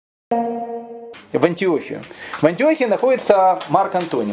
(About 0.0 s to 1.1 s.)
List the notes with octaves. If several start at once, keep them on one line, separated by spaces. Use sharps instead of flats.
A#3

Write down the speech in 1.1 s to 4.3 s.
в Антиохию. В Антиохии находится Марк Антоний.